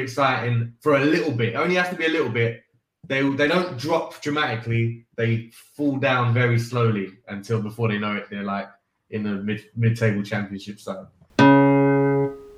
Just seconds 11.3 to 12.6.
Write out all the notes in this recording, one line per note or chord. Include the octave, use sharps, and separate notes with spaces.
C#3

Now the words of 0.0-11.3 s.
exciting for a little bit. It only has to be a little bit. They they don't drop dramatically. They fall down very slowly until before they know it, they're like in the mid mid table championship side.